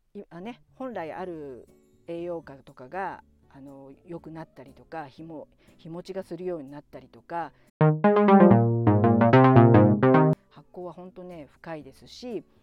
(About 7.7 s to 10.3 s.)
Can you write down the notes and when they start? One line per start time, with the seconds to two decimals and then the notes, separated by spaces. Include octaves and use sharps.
7.81 D#3
8.04 G#3
8.16 G#3
8.28 G3
8.40 F3
8.51 A#2
8.87 G#2
9.04 A#2
9.21 A#2
9.33 C3
9.44 C3
9.56 A#2
9.74 G#2
10.03 C3
10.14 D#3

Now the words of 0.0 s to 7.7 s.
あ、ね、本来ある栄養価とかがあの良くなったりとか日も日持ちがするようになったりとか